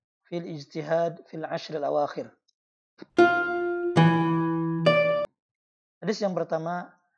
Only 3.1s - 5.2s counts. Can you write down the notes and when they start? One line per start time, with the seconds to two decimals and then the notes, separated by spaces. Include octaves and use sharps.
3.18 F4
3.97 E3
4.86 D5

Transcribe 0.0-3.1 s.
fil ijtihad fil ashr al-awakhir.